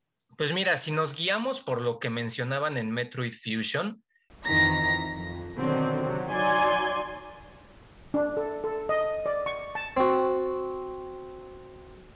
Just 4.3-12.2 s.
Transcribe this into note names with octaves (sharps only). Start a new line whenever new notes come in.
F2 D#3 E3 A#5 A#6 B6
F2
B2 D3 D#3 F#3 C4
C3 F#3
F#3 D#4 D5 G#5 C6 G#6
D4
A4
A4
D#5
D5
C#6
A5
C4 F#4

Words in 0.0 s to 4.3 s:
Pues mira, si nos guiamos por lo que mencionaban en Metroid Fusion,